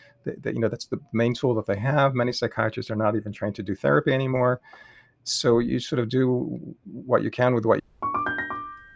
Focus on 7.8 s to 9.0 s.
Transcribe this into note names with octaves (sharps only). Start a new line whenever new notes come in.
C#6
D6
G6
A#6
D6